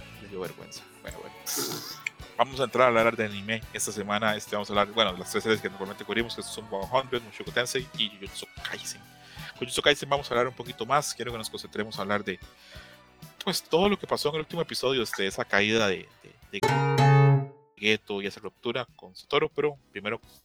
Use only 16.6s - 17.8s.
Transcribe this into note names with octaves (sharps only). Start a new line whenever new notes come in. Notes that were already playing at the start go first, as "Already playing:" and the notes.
A4
C#3 A#4
C#3 A4